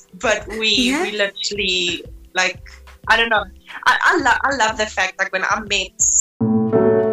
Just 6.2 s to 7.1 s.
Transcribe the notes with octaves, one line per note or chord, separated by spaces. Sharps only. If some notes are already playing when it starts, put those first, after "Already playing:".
A2
F#3 A3